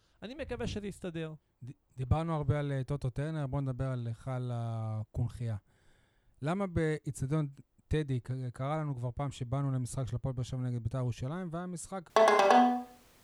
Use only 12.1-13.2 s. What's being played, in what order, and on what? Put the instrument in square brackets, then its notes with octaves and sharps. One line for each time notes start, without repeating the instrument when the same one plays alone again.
[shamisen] A3
G#3
G3
B3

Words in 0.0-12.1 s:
אני מקווה שזה יסתדר. דיברנו הרבה על אה, טוטו טרנר, בואו נדבר על היכל הקונכייה. למה באיצטדיון טדי, קרה לנו כבר פעם שבאנו למשחק של הפועל באר שבע נגד בית"ר ירושלים, והיה משחק